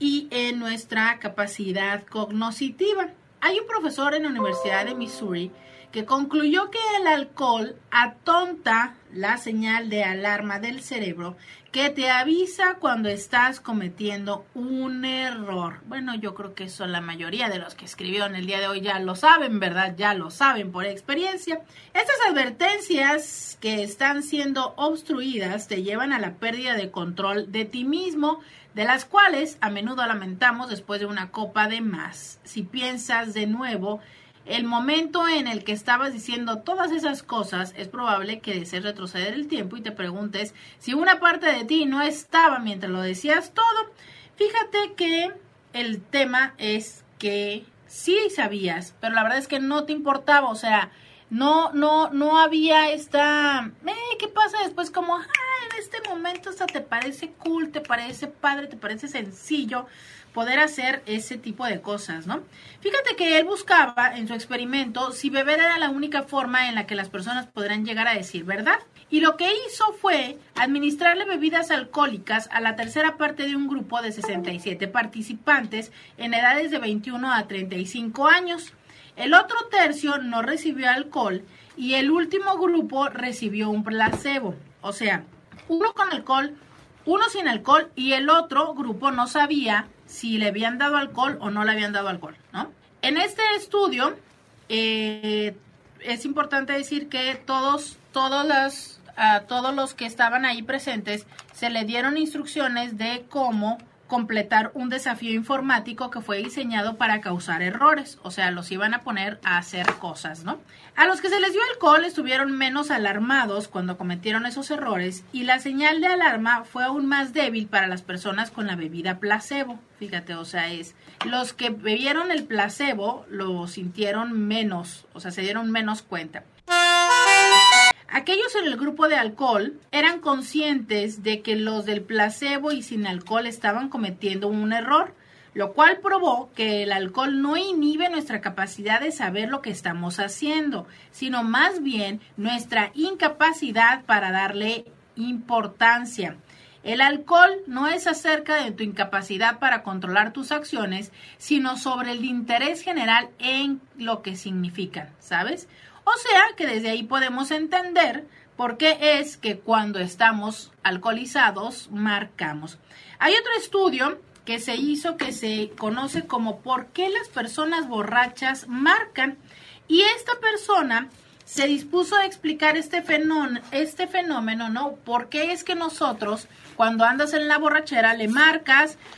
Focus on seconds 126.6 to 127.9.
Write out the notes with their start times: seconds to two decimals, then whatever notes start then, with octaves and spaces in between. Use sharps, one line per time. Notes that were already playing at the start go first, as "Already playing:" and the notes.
126.70 F4
127.09 B4
127.25 G4
127.51 B5
127.72 F#5